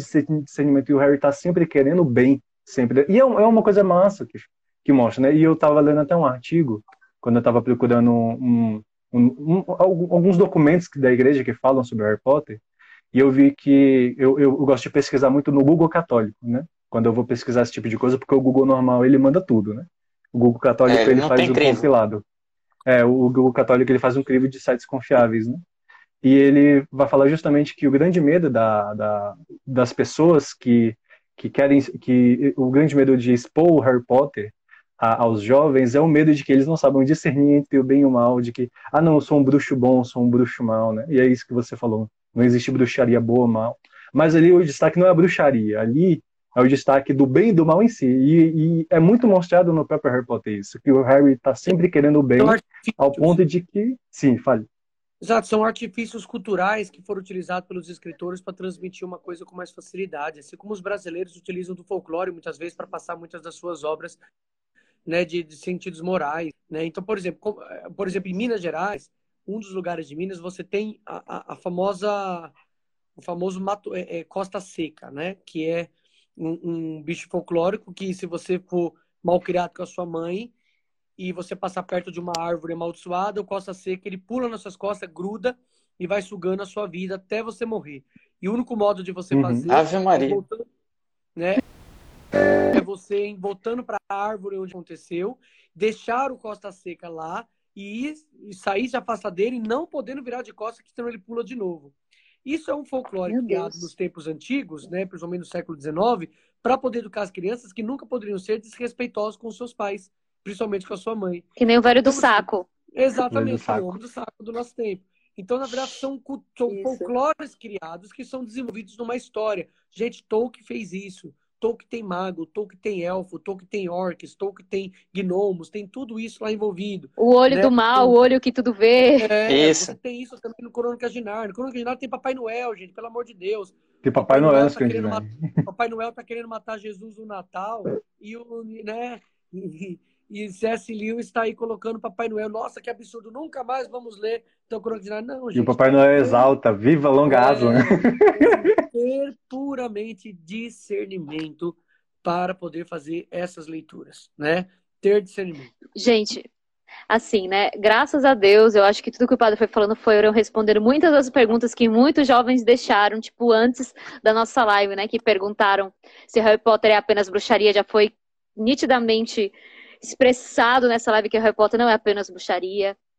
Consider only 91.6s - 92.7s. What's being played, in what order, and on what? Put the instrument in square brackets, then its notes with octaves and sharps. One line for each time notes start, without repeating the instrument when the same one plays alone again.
[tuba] G1 [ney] D5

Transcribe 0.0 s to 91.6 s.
discernimento e o Harry tá sempre querendo o bem, sempre. E é, é uma coisa massa que, que mostra, né? E eu tava lendo até um artigo, quando eu tava procurando um, um, um, alguns documentos da igreja que falam sobre Harry Potter, e eu vi que eu, eu, eu, gosto de pesquisar muito no Google Católico, né? Quando eu vou pesquisar esse tipo de coisa, porque o Google normal ele manda tudo, né? O Google Católico é, ele, faz o compilado. É, o Google Católico ele faz um crivo de sites confiáveis, né? E ele vai falar justamente que o grande medo da, da, das pessoas que, que querem, que o grande medo de expor o Harry Potter a, aos jovens é o medo de que eles não sabem discernir entre o bem e o mal, de que, ah, não, eu sou um bruxo bom, eu sou um bruxo mau, né? E é isso que você falou. Não existe bruxaria boa ou mal. Mas ali o destaque não é a bruxaria, ali é o destaque do bem e do mal em si. E, e é muito mostrado no próprio Harry Potter isso, que o Harry está sempre querendo o bem, ao ponto de que. Sim, fale. Exato, são artifícios culturais que foram utilizados pelos escritores para transmitir uma coisa com mais facilidade, assim como os brasileiros utilizam do folclore muitas vezes para passar muitas das suas obras né, de, de, sentidos morais. Né? Então, por exemplo, eh, por exemplo, em Minas Gerais, um dos lugares de Minas, você tem a, a, a famosa, o famoso mato, é, é, costa seca, né? que é um, um bicho folclórico que, se você for mal criado com a sua mãe, e você passar perto de uma árvore amaldiçoada, o costa seca, ele pula nas suas costas, gruda e vai sugando a sua vida até você morrer. E o único modo de você uhum. fazer Ave Maria. É, voltando, né,